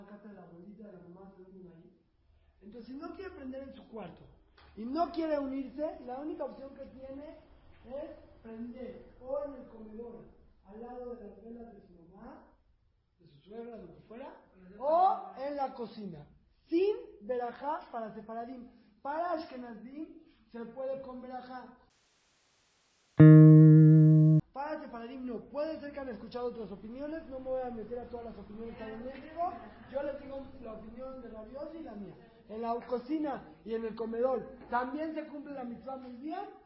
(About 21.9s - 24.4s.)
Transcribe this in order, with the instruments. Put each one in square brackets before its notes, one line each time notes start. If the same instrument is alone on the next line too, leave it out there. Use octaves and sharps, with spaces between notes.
[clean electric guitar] D#3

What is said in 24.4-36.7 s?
Para separadim no. Puede ser que han escuchado otras opiniones, no me voy a meter a todas las opiniones que hay en México. Yo les digo la opinión de Rabiosi y la mía. En la cocina y en el comedor también se cumple la mitzvah muy bien,